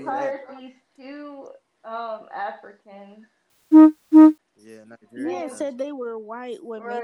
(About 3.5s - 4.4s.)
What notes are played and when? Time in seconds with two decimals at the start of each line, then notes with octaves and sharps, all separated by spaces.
3.72 D#4
4.13 D#4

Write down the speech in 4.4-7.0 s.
Yeah. Nigeria. Yeah, said they were white would Right.